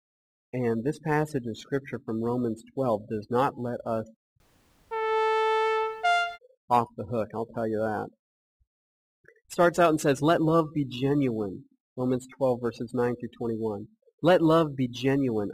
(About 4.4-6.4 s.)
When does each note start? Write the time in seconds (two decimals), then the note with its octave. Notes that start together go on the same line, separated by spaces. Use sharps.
4.93 A4
6.04 F5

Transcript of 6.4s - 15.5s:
off the hook. I'll tell you that. It starts out and says, "Let love be genuine." Romans 12 verses 9 through 21. Let love be genuine.